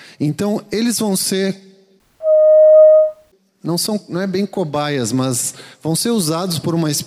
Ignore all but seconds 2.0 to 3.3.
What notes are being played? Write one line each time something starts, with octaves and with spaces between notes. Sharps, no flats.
D#5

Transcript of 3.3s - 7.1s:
não são não é bem cobaias, mas vão ser usados por uma,